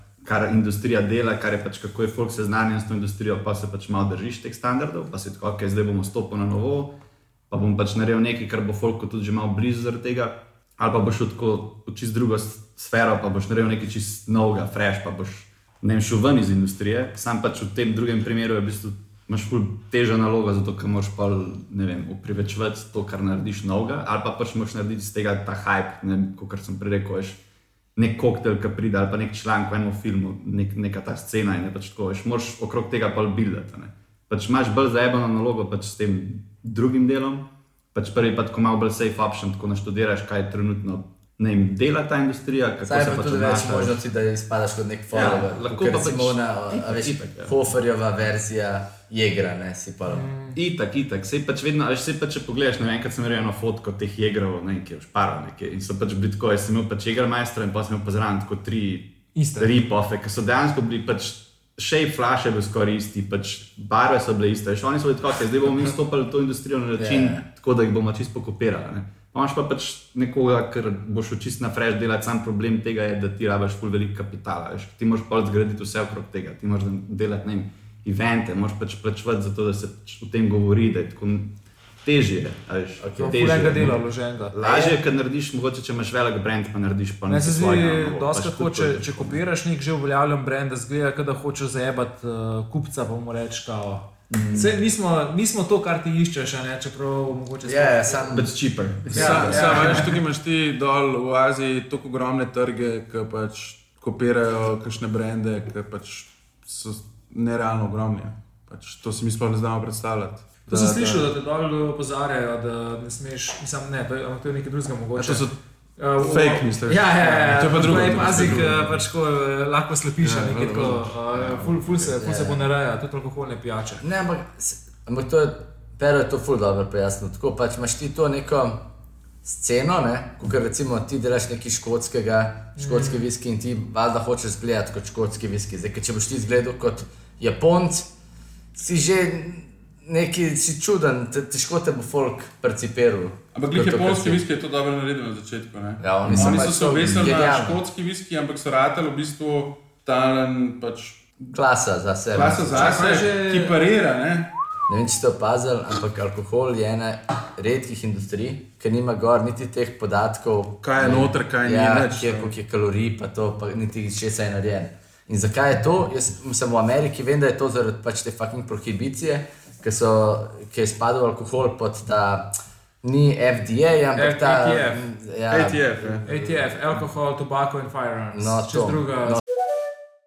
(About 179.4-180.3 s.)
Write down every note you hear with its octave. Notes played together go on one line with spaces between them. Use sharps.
B4
F#5
D5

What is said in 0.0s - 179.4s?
kar industrija dela, kar je pač kako je folk seznanjen s to industrijo, pa se pač malo držiš teh standardov, pa si tako, ok, zdaj bomo stopili na novo, pa bom pač naredil nekaj, kar bo folku tudi že malo blizu zaradi tega. Ali pa boš šel tako v čist drugo sfero, pa boš naredil nekaj čist novega, fresh, pa boš ne vem, šel ven iz industrije. Sam pač v tem drugem primeru je v bistvu imaš ful težo nalogo, zato ker moraš pa, ne vem, uprivečevati to, kar narediš novega, ali pa pač moraš narediti iz tega ta hype, ne kot sem prej rekel, veš, nek koktel, ki pride, ali pa nek članek v enem filmu, nek, neka ta scena in je pač tako, veš, moraš okrog tega pa buildati. ne. Pač imaš bolj zaebano nalogo pač s tem drugim delom, pač prvi pa tako malo bolj safe option, tako naštudiraš, kaj trenutno ne vem, dela ta industrija. kako Zdaj se pa pač tudi več možnosti, da izpadaš kot nek follower. lahko Ker pa recimo pač- ona, a veš, itak, ja. Hoferjeva verzija Jegra, ne, si pa. Mm. Itak, itak, sej pač vedno, a veš, sej pač, če pogledaš, ne vem, enkrat sem videl eno fotko teh jegrov, ne vem, ki je v šparu nekje in so pač bili tako, jaz sem imel pač jegermajstra in pa sem imel pa zraven tako tri ripofe, ki so dejansko bili pač Shape flash je bil skoraj isti, pač barve so bile iste. Veš, Oni so bili tako, zdaj bomo mi stopili v to industrijo na način, Ja. yeah. tako da jih bomo čisto pokopirali. Ne. Imaš pa pač nekoga, ker boš šel čist na fresh delati, sam problem tega je, da ti rabiš ful veliko kapitala. Veš. Ti moraš pa zgraditi vse okrog tega, ti moraš delati ne vem, evente, moraš pač plačevati za to, da se pač o tem govori, da tako težje. je, a Veš, To težje je enega je. dela vloženega. Lažje je, ker narediš, mogoče če imaš velik brand, pa narediš pa se nekaj zdi, svojega na novo, dosta to če, če kopiraš nek že uveljavljen brand, da zgleda, da hočeš zajebati uh, kupca, pa mu reči, kao. Mm. Sej, nismo, nismo to, kar ti iščeš, a ne, čeprav mogoče Ja, ja, sam. But cheaper. Sam, ja, sam, ja. veš, tukaj imaš ti dol v Aziji tako ogromne trge, ki pač kopirajo kakšne brende, ki pač so nerealno ogromni. Pač to si mi sploh ne znamo predstavljati. To sem slišal, da te dol opozarjajo, da ne smeš, mislim, ne, to je, to je nekaj drugega Ja, mogoče. to so Uh, Fake, misliš? Ja, ja, ja. To je pa drugo, to je pa pazi, ke pač ko eh, lahko slepiš, Ja, ja, nekaj tako, uh, ful, ful se, ful se Ja. ponareja, tudi alkoholne pijače. Ne, ampak, ampak to je, Pero je to ful dobro pojasnil. Tako pač imaš ti to neko sceno, ne? kot recimo ti delaš nekaj škotskega, škotski viski in ti valjda hočeš izgledati kot škotski viski. Zdaj, če boš ti izgledal kot Japonc, si že neki, si čuden, te, težko te bo folk percipiral. Ampak kot glih to, kar japonski si. viski je to dobro naredil na začetku. Ne? Ja, oni so oni pač so se to obesili na škotski viski, ampak so ratali v bistvu talen pač Klasa za sebe. klasa zase, Čakaj, že- ki parira. Ne? Ne vem, če ste opazili, ampak alkohol je ena redkih industrij, ki nima gor niti teh podatkov. Kaj je ne, noter, kaj ni ja, več, Kje, koliko je kalorij, pa to, pa niti česa je narejen. In zakaj je to? Jaz sem v Ameriki, vem, da je to zaradi pač te fucking prohibicije, ki so, ki je spadal alkohol pod ta, ni FDA, ampak ta. ATF. Ja, ATF. Ja. ATF, alkohol, tobacco in firearms. No, to, druga no, to.